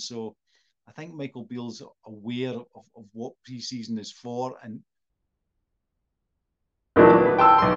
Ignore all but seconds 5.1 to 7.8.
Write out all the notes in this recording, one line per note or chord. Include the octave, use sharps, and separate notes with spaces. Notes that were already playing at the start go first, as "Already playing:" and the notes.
D2 A#2 D#3 E3 F#3 D4
B3
B4
G5 A5 C6 E6
B1 C6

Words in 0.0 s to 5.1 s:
So I think Michael Beale's aware of, of what pre-season is for, and